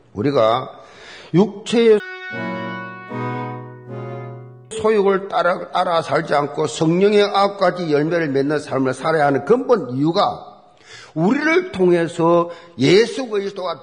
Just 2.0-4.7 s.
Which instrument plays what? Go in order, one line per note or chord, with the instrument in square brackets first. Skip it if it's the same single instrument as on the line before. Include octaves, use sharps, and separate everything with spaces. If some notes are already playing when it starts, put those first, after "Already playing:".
Already playing: [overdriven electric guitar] F#4
[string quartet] A#2 F#3 A#3 C#4 E4
B2 G#3 B3 D#4
B2 G#3 C#4 F4